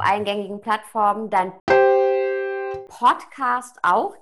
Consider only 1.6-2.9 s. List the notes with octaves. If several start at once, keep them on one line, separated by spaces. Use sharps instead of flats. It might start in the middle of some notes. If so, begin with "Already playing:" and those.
G4 C5